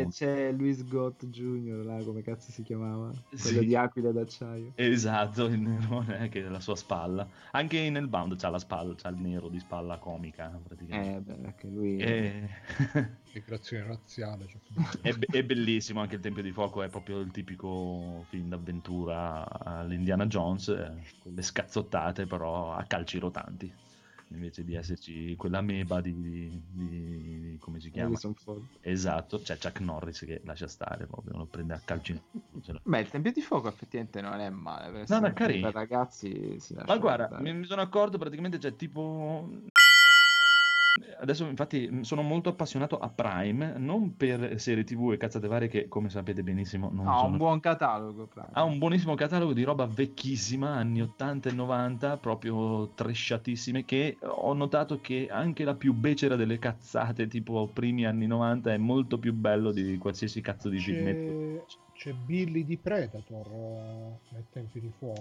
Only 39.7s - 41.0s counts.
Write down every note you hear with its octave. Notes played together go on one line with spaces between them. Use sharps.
F6 B6 F#7